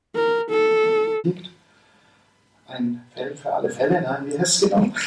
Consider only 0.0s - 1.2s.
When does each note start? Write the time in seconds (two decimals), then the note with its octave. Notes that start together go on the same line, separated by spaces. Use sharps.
0.15 A#4
0.51 A4